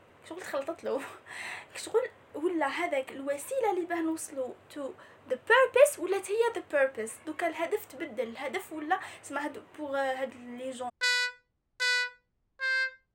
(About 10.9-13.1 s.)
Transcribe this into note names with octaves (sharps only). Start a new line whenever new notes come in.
B4
B4
C5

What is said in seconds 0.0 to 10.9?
شغل تخلطت له شغل ولا هذاك الوسيله اللي باه نوصلوا to the purpose ولات هي the purpose. دوكا الهدف تبدل. الهدف ولا اسمها هاد pour هاد les gens